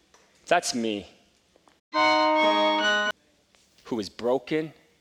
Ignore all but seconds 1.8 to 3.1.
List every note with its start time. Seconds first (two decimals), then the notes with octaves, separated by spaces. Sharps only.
1.94 D#4 F#5 C6
2.36 G#3 C#6
2.80 G#3 F#6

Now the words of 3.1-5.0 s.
who is broken